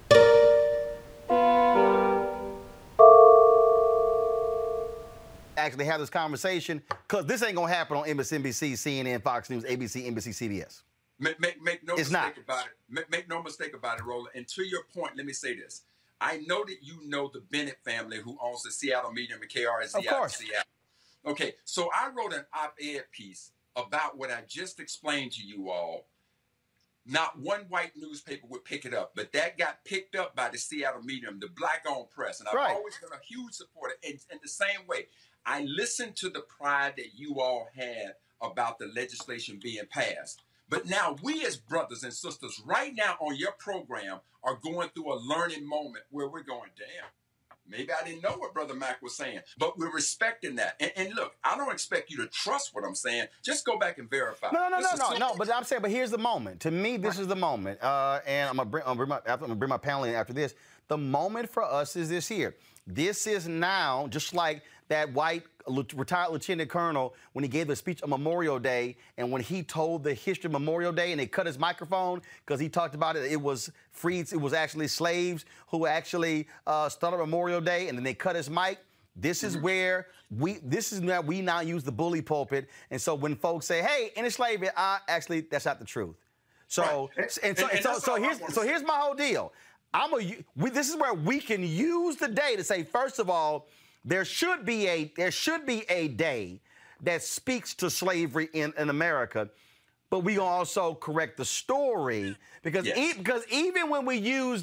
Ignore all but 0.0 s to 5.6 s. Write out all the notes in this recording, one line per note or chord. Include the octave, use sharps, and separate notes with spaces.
A#4 D5
B3 F4
G3 A#4
A4 A#4 E5 F5 C#6 D6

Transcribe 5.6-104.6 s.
actually have this conversation because this ain't gonna happen on MSNBC, CNN, Fox News, ABC, NBC, CBS. Make, make, make no It's mistake not. about it. Make, make no mistake about it, Roland. And to your point, let me say this. I know that you know the Bennett family who owns the Seattle Medium and KRSZ Of out course. Seattle. Okay, so I wrote an op-ed piece about what I just explained to you all. Not one white newspaper would pick it up, but that got picked up by the Seattle Medium, the black-owned press, and I've Right. always been a huge supporter. In, in the same way, I listened to the pride that you all had about the legislation being passed. But now we as brothers and sisters right now on your program are going through a learning moment where we're going, damn, maybe I didn't know what Brother Mac was saying, but we're respecting that. And, and look, I don't expect you to trust what I'm saying. Just go back and verify. No, no, no, no, so- no. But I'm saying, but here's the moment. To me, this is the moment. Uh, and I'm gonna bring, I'm gonna bring my, I'm gonna bring my panel in after this. The moment for us is this here. This is now just like that white retired lieutenant colonel when he gave the speech on Memorial Day, and when he told the history of Memorial Day, and they cut his microphone because he talked about it. It was freed. It was actually slaves who actually uh, started Memorial Day, and then they cut his mic. This is where we. This is where we now use the bully pulpit. And so when folks say, "Hey, in slavery," I actually, that's not the truth. So Right. and so And- and so so here's so here's my whole deal. I'm a. We, this is where we can use the day to say, first of all, there should be a there should be a day that speaks to slavery in, in America. But we also correct the story because Yes. e- because even when we use